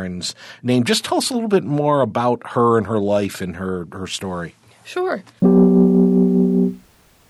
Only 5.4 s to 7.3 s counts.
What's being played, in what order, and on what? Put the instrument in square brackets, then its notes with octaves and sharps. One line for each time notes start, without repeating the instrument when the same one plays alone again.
[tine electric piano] F#3 B3 G4